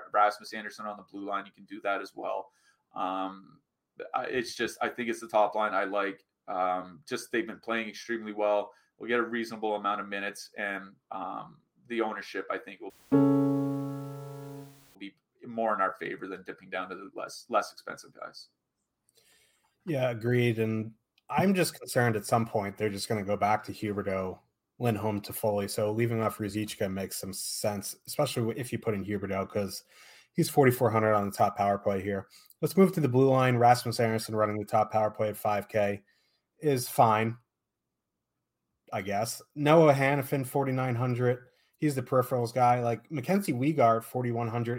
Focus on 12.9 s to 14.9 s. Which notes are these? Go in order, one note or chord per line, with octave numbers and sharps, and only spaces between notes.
C#3 C#4 A4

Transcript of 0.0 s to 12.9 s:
Rasmus Andersson on the blue line, you can do that as well. Um, it's just I think it's the top line I like. Um, just they've been playing extremely well. We'll get a reasonable amount of minutes, and um, the ownership I think will